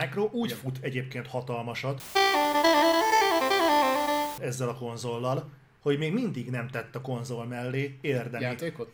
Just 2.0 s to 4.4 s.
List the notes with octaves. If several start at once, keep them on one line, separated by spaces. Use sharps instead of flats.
G4
D4
D4
E4
D4
E4
E4
A4
A4
G4
E4
C4
G4
E4
D4
C4
D4
D4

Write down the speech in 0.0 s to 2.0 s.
Micro úgy Igen. fut egyébként hatalmasat